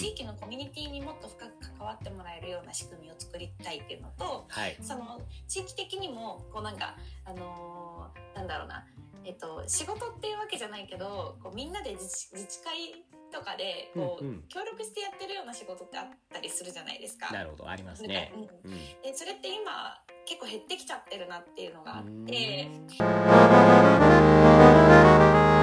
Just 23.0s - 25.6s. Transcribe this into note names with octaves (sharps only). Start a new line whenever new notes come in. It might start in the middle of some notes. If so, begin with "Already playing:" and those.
Already playing: A2 F3 G#3
A#3
B3
B3
C#4
D#2 D#3 G#3 D4
F4
A#3
B3
E4
F4
F#4
G4
G#4